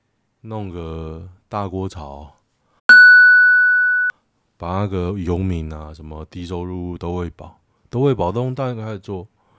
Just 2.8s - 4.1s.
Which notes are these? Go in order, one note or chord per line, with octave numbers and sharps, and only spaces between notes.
F#6